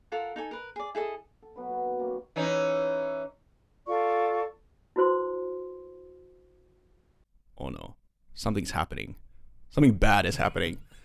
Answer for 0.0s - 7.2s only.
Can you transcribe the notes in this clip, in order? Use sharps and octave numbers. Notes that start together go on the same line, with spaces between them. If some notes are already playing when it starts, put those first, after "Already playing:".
F4 A4 A#4 F#5
D#4 A4 G#5
A#4 B4
G#4 D5
E4 G#4 A4 D#5
A4
B2 F#3 B4 B5
B2 B4 B5
D#3
F#2 G3 A#3 C#5
E3 C#4 D#4
F4 A4 D5 C#6
E4 F#4 B4 C5 C6